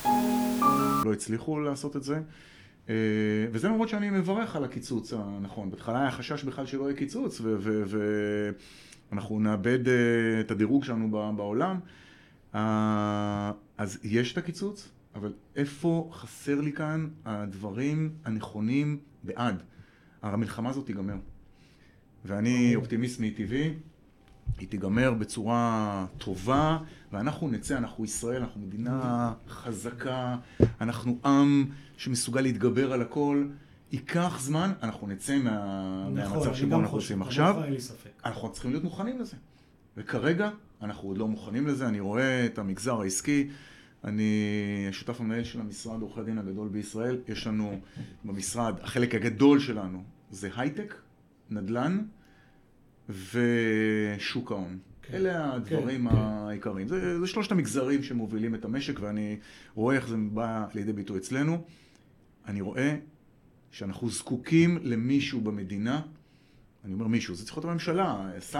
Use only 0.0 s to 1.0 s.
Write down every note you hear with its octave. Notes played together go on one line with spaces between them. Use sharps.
B2 G#3 G#5
C#3 G#3 D6
E6